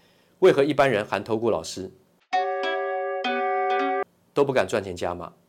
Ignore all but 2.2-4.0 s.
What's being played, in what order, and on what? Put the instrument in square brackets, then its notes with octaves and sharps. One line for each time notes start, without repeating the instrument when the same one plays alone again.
[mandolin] F#4 [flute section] G4 C#5 F#5
[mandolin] E4
[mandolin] B3 [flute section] G4 C#5 F#5
[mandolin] B3
C#4